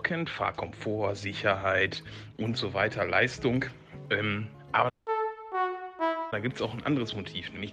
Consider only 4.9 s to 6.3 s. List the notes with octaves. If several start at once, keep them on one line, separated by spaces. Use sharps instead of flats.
A4
F#4
E4